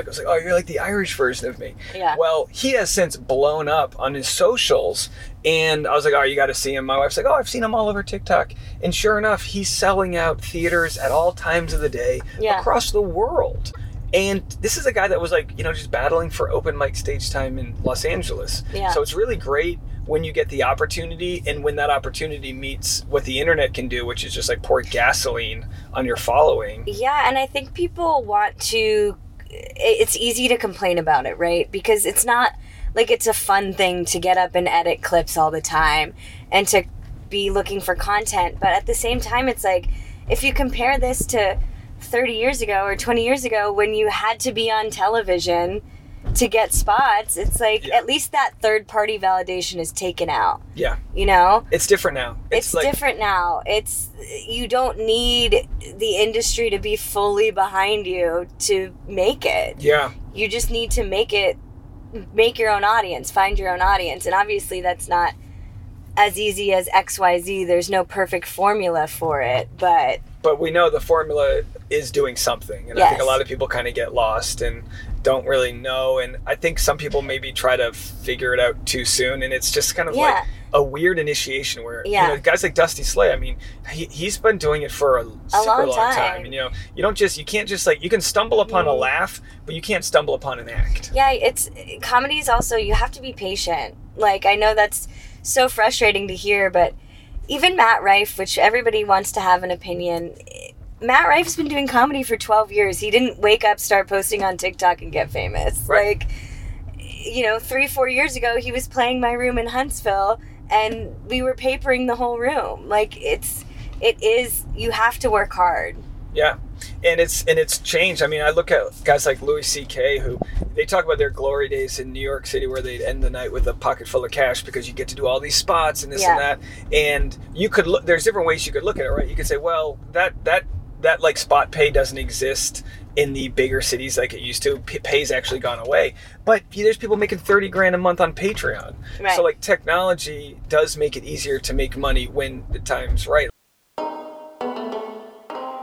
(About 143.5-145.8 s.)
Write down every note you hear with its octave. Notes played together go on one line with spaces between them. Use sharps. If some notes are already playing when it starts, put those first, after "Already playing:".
D#4
B3
A3
A3
D#4
C4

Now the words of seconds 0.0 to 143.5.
Like I was like, "Oh, you're like the Irish version of me." Yeah. Well, he has since blown up on his socials, and I was like, "Oh, you got to see him." My wife's like, "Oh, I've seen him all over TikTok," and sure enough, he's selling out theaters at all times of the day Yeah. across the world. And this is a guy that was like, you know, just battling for open mic stage time in Los Angeles. Yeah. So it's really great when you get the opportunity and when that opportunity meets what the internet can do, which is just like pour gasoline on your following. Yeah, and I think people want to. It's easy to complain about it, right? Because it's not like it's a fun thing to get up and edit clips all the time and to be looking for content. But at the same time, it's like if you compare this to 30 years ago or 20 years ago when you had to be on television to get spots, it's like Yeah. at least that third party validation is taken out, Yeah. you know? It's different now. it's, like, different now. It's you don't need the industry to be fully behind you to make it. Yeah. You just need to make it make your own audience, find your own audience. And obviously that's not as easy as XYZ. There's no perfect formula for it, but But we know the formula is doing something. And I think a lot of people kind of get lost and don't really know. And I think some people maybe try to figure it out too soon. And it's just kind of like a weird initiation where, Yeah. you know, guys like Dusty Slay, I mean, he, he's been doing it for a, super long time. time. And, you know, you don't just, you can't just like, you can stumble upon a Mhm. laugh, but you can't stumble upon an act. yeah, it's comedy is also you have to be patient. Like I know that's so frustrating to hear, but even Matt Rife, which everybody wants to have an opinion, Matt Rife's been doing comedy for 12 years. He didn't wake up, start posting on TikTok, and get famous. Right. Like, you know, three, four years ago, he was playing my room in Huntsville, and we were papering the whole room. Like, it's, it is, you have to work hard. Yeah, and it's and it's changed. I mean, I look at guys like Louis C.K. who they talk about their glory days in New York City, where they'd end the night with a pocket full of cash because you get to do all these spots and this Yeah. and that. And you could look. There's different ways you could look at it, right? You could say, well, that that that like spot pay doesn't exist in the bigger cities like it used to. P- pay's actually gone away, but there's people making thirty grand a month on Patreon. Right. So like technology does make it easier to make money when the time's right.